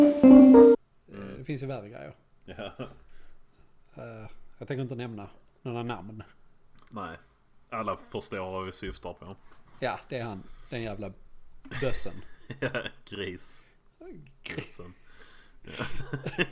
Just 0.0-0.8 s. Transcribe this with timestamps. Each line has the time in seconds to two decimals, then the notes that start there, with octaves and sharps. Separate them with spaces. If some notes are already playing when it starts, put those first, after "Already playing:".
Already playing: D4
0.23 C4
0.31 D4
0.39 C4
0.54 A#4